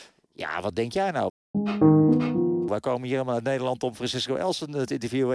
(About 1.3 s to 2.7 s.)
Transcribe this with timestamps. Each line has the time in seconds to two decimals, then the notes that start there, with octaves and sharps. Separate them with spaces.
1.54 G#3
1.81 D#3
2.08 B3
2.35 F3